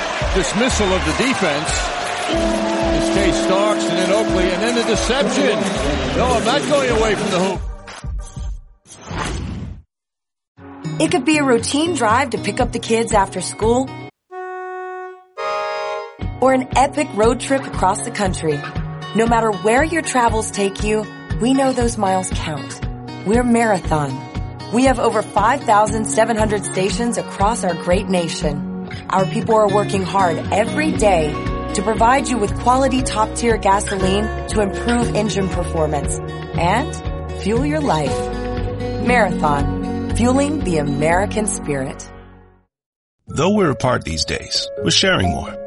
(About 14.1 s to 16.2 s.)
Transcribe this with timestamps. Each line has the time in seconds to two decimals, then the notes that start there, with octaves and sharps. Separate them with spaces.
14.32 F#4
15.38 G#4 A#4 C#5 D#5 C6 D#6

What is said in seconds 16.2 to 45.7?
or an epic road trip across the country. No matter where your travels take you, we know those miles count. We're Marathon we have over 5,700 stations across our great nation. Our people are working hard every day to provide you with quality top tier gasoline to improve engine performance and fuel your life. Marathon, fueling the American spirit. Though we're apart these days, we're sharing more.